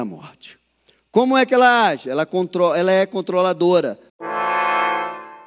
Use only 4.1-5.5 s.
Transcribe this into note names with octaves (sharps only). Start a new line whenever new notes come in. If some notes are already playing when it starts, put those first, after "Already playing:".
D2 A2 E3 F4 A4 C5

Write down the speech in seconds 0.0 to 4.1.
a morte. Como é que ela age? Ela, controla, ela é controladora,